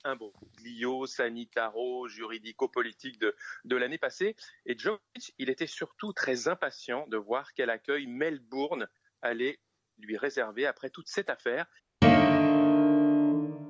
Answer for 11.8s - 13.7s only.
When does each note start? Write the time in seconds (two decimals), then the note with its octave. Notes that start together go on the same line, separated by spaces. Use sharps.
12.02 D3 D#3 A#3 C#5 E5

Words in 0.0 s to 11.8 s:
imbroglio sanitaro-juridico-politique de, de l'année passée. Et Djokovic, il était surtout très impatient de voir quel accueil Melbourne allait lui réserver après toute cette affaire.